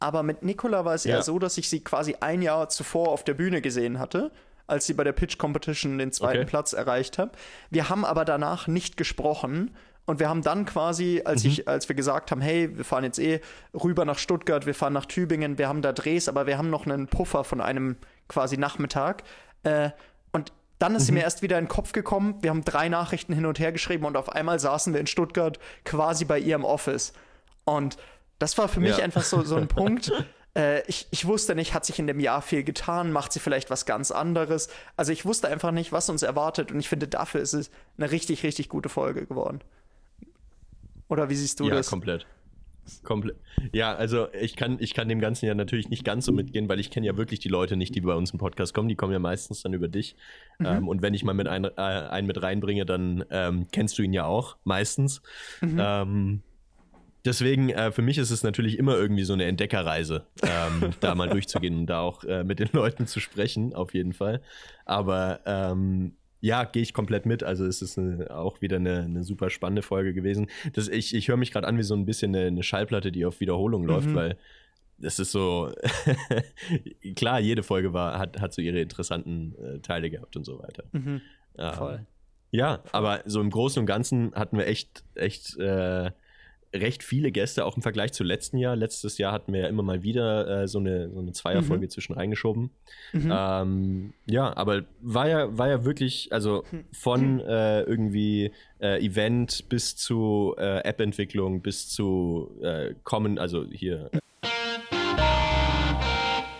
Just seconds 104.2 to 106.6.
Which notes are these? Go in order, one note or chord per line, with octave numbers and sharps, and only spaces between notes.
A#3
G2 F4 F5
B1 D#3 D4 D#5 A#5
C2
C4 A#4